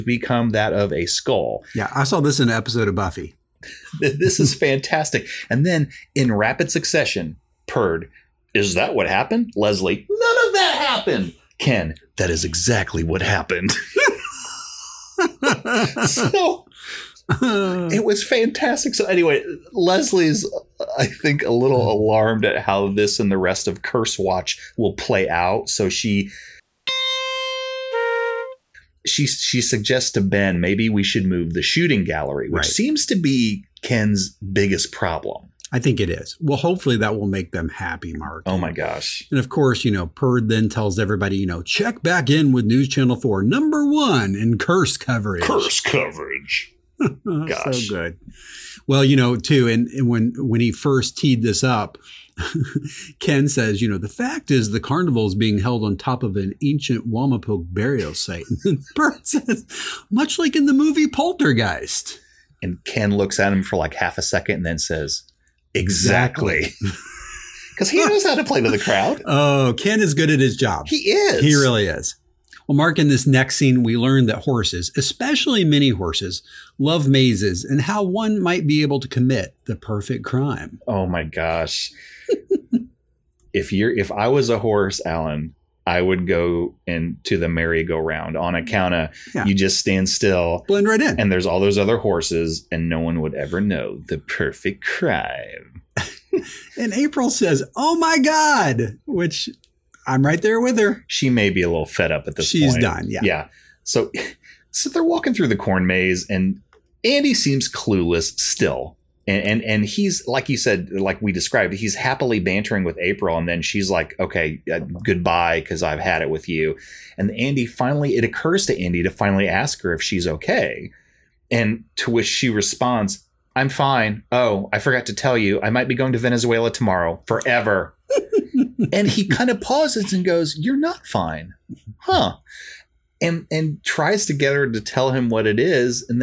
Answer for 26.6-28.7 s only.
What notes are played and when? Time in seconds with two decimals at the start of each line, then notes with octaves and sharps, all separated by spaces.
26.89 C5
27.92 A#4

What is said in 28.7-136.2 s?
she she suggests to Ben maybe we should move the shooting gallery, which Right. seems to be Ken's biggest problem. I think it is. Well, hopefully that will make them happy, Mark. Oh my gosh. And of course, you know, Perd then tells everybody, you know, check back in with News Channel 4, number one in curse coverage. Curse coverage. Gosh. so good. Well, you know, too, and, and when when he first teed this up, Ken says, you know, the fact is the carnival is being held on top of an ancient Wamapoke burial site. And Bert says, much like in the movie Poltergeist. And Ken looks at him for like half a second and then says, Exactly. Because he knows how to play to the crowd. Oh, Ken is good at his job. He is. He really is. Well, Mark, in this next scene, we learn that horses, especially mini horses, love mazes and how one might be able to commit the perfect crime. Oh my gosh. if you're if I was a horse, Alan, I would go into the merry-go-round on account of Yeah. you just stand still Blend right in. and there's all those other horses and no one would ever know the perfect crime. And April says, Oh my God, which I'm right there with her. She may be a little fed up at this She's point. done, yeah. Yeah. So so they're walking through the corn maze and Andy seems clueless still. And, and and he's like you said, like we described, he's happily bantering with April, and then she's like, "Okay, uh, goodbye, because I've had it with you." And Andy finally, it occurs to Andy to finally ask her if she's okay, and to which she responds, "I'm fine. Oh, I forgot to tell you, I might be going to Venezuela tomorrow, forever." and he kind of pauses and goes, "You're not fine, huh?" And and tries to get her to tell him what it is, and